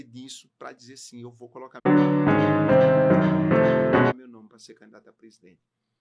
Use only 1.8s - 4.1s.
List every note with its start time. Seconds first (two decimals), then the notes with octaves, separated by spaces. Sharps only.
1.85 D3 F#3 B3 D4
2.26 G#2 D#3 G#3 C#4
2.68 C3 D#3 G3 C4
3.10 F#2 D#3 F#3
3.51 C3 F3 A3
3.93 B2 G#3 C#4 F#4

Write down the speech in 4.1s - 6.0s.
meu nome para ser candidato a presidente.